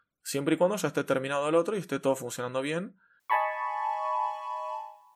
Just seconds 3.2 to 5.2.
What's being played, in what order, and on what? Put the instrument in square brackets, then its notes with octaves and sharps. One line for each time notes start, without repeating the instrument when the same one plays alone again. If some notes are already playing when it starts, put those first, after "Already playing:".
[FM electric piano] D#5 G#5 A5 B5 C#6